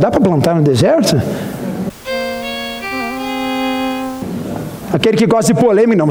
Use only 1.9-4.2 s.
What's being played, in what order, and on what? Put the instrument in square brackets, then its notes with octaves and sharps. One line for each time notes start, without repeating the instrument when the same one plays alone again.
[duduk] A#3 [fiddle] C5
[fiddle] C#5
G4
[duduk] C4
A#3
C4
[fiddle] G#4